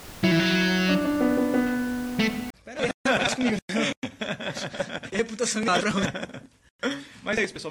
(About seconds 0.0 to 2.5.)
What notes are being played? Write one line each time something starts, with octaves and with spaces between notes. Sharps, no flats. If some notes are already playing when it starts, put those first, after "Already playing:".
F#3 E4
E3
F#3
D4
D4
B3
B3
B3
A3